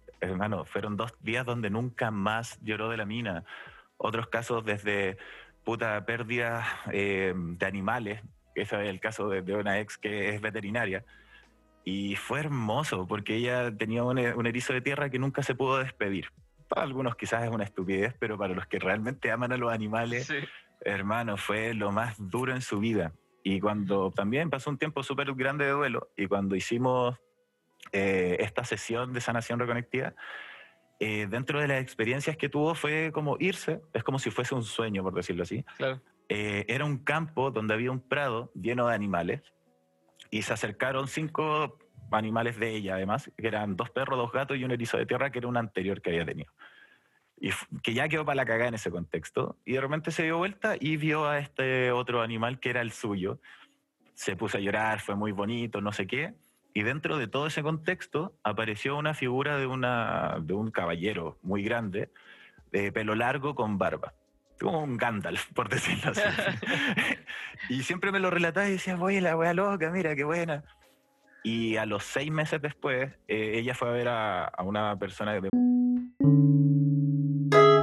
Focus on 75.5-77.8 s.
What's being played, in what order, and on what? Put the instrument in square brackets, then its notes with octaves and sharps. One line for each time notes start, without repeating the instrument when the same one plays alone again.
[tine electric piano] B3
D3 C#4
[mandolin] G#4 E5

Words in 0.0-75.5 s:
hermano, fueron dos días donde nunca más lloró de la mina. Otros casos desde puta pérdida eh, de animales, ese es el caso de, de una ex que es veterinaria. Y fue hermoso porque ella tenía un, un erizo de tierra que nunca se pudo despedir. Para algunos quizás es una estupidez, pero para los que realmente aman a los animales, Sí. hermano, fue lo más duro en su vida. Y cuando también pasó un tiempo súper grande de duelo, y cuando hicimos eh, esta sesión de sanación reconectiva, eh, dentro de las experiencias que tuvo fue como irse, es como si fuese un sueño, por decirlo así. Claro. Eh, era un campo donde había un prado lleno de animales, y se acercaron cinco animales de ella, además, que eran dos perros, dos gatos y un erizo de tierra, que era un anterior que había tenido. Y que ya quedó para la cagada en ese contexto. Y de repente se dio vuelta y vio a este otro animal que era el suyo. Se puso a llorar, fue muy bonito, no sé qué. Y dentro de todo ese contexto apareció una figura de, una, de un caballero muy grande, de pelo largo con barba. Como un Gandalf, por decirlo así. y siempre me lo relataba y decía, oye, la wea loca, mira, qué buena. Y a los seis meses después, eh, ella fue a ver a, una persona de